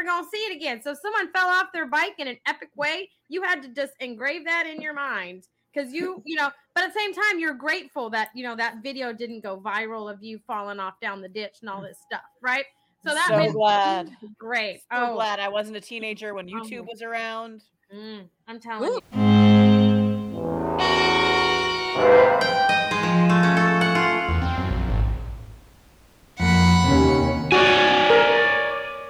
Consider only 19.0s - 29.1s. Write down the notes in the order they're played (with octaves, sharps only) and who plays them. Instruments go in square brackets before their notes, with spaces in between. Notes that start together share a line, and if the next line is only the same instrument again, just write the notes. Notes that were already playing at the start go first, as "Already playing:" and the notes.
[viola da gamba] G#2 C4
[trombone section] A1 E2
[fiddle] F#4 A#4
[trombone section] D#2 G#2 C3 [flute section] B4 C5 F5
[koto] G5
D#5
G#3
F3
A3
C#4
A4
F#5
F4
[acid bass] E2
C4
F#2
A#1
G#1
[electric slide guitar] F2 A#3 [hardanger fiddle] F#5 B5
[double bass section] D#2 C#4 [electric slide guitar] C3
[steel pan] F#4 [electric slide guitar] C#5 D5 G#5
[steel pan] A#4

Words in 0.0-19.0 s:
gonna see it again. So if someone fell off their bike in an epic way, you had to just engrave that in your mind because you you know but at the same time you're grateful that you know that video didn't go viral of you falling off down the ditch and all mm. this stuff right so that so made glad. great So oh glad I wasn't a teenager when Oh. YouTube was around. mm, i'm telling Ooh.